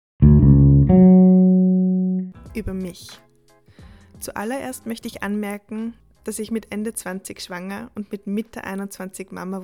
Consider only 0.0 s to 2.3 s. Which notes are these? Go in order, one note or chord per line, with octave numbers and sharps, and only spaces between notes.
D2
C#2
F#3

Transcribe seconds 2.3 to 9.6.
über mich. Zuallererst möchte ich anmerken, dass ich mit Ende 20 schwanger und mit Mitte 21 Mama